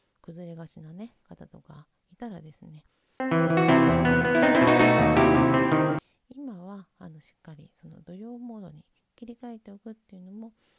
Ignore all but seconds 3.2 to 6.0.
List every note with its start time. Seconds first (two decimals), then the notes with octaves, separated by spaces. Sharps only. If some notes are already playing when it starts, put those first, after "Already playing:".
Already playing: C4
3.31 E3
3.50 E3
3.57 F#4
3.68 C3 C4 E4
3.87 E2
4.05 B3
4.25 B3
4.35 E4
4.42 C4 D#4
4.55 C4 E4
4.61 B2
4.67 D#4 F#4
4.79 A3 D#4 F#4
4.98 D#2
5.17 C3 E4 G4
5.35 C3
5.54 C4
5.72 D#3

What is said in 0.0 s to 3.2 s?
崩れがちな、ね、方とかいたらですね